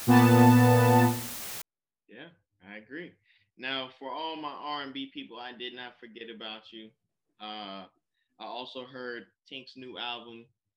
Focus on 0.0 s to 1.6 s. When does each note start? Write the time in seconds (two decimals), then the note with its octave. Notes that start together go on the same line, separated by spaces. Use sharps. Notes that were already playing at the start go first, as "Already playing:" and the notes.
0.07 A#2 B3 A5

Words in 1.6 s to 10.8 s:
Yeah, I agree. Now, for all my R&B people, I did not forget about you. Uh, I also heard Tink's new album,